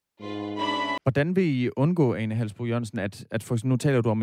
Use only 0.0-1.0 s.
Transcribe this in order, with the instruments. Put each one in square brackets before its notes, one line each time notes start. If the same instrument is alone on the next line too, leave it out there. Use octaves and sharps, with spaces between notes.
[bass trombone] G#2 [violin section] F4 B4
[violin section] C#4 D4 E5 [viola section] B5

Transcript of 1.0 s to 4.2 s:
Hvordan vil I undgå, Ane Halsbro Jørgensen, at, at for eksempel, nu taler du om